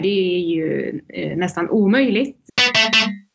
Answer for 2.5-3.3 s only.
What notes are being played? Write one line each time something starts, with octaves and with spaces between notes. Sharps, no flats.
B3
A3
A3